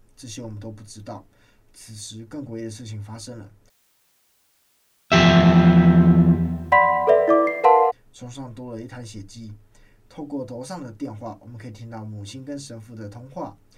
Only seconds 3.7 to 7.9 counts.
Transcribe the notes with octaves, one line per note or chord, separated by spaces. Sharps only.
E2 F3 G4 E5
D5 F#5 B5 C6 B6
A4 B4 D5 E5
E4 D5 D6
C7
A#4 B4 F5 F#5 A5 C6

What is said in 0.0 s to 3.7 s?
这些我们都不知道。此时更诡异的事情发生了，